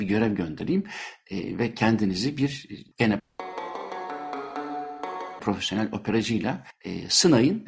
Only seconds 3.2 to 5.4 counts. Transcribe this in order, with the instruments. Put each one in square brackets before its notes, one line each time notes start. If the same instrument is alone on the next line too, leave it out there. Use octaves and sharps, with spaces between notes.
[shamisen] F#3
F3
G3
F#3
D3
C#3
D3
F#3
F#3